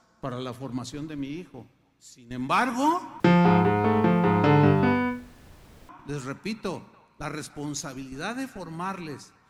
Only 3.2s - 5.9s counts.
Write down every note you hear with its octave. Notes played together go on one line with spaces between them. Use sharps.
F3
G#2
G#2
A3
F3
G#2
D3
G2
B3